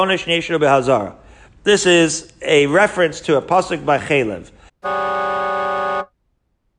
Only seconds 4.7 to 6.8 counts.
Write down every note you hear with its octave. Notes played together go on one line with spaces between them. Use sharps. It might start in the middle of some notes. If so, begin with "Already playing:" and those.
G3 G#4 C#5 F#5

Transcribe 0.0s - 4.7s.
This is a reference to a pasuk by Chalev.